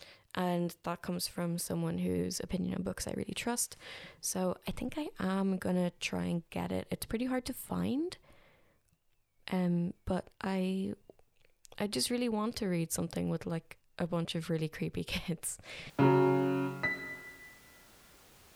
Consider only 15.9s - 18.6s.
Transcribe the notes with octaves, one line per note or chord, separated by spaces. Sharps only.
C#3 F#3
B6